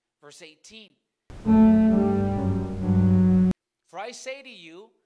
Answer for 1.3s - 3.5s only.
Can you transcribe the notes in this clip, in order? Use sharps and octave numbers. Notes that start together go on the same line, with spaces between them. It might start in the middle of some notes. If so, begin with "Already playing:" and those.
F#2 A3
G2 G3
F#2
G2 F#3